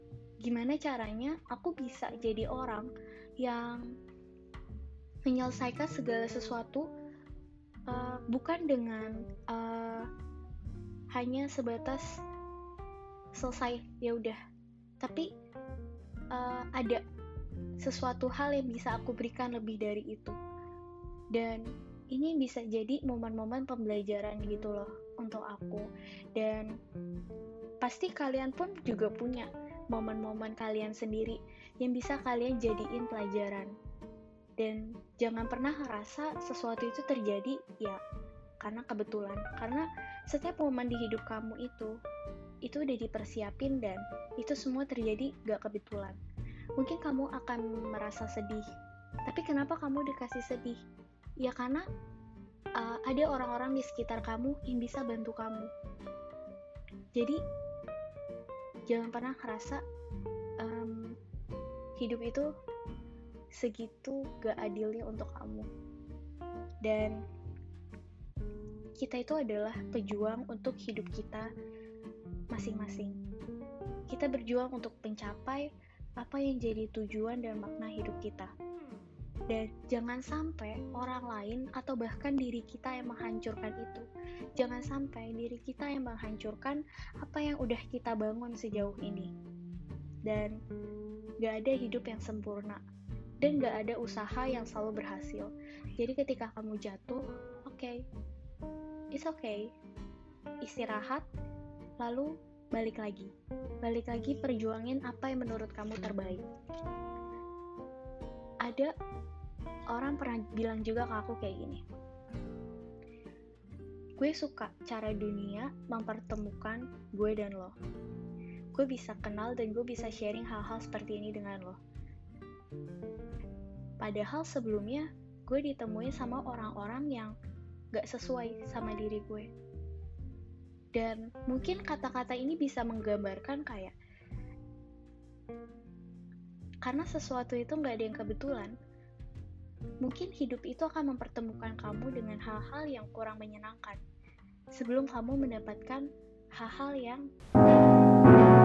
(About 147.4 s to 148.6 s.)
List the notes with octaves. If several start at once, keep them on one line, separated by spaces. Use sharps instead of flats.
B2 G#3 C4 D#4
B2 F#3 A3